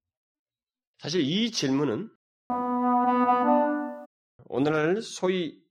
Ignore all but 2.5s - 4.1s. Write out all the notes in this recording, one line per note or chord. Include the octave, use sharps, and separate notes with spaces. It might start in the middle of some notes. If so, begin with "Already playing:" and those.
Already playing: B3
B3
B3
D4